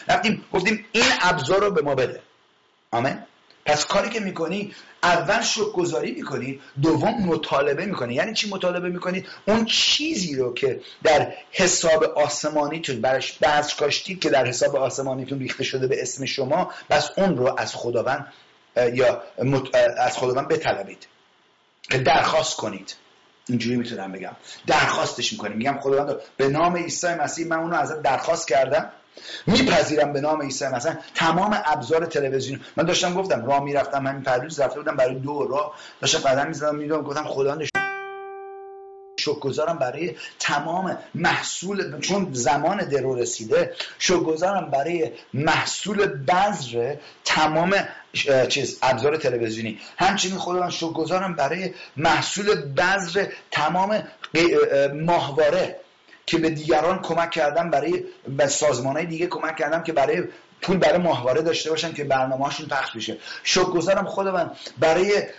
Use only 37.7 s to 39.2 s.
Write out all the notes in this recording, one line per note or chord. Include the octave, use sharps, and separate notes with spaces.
G4